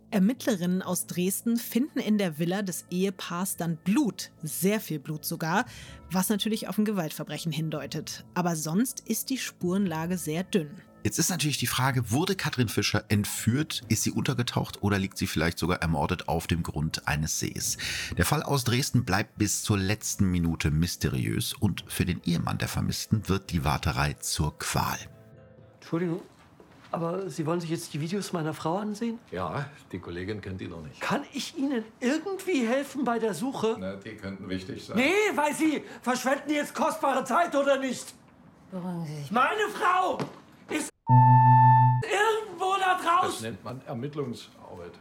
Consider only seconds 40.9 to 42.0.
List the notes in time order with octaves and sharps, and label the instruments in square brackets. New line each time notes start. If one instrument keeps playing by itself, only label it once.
[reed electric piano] B2 [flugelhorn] A5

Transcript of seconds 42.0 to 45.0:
irgendwo da Das draußen. nennt man Ermittlungsarbeit.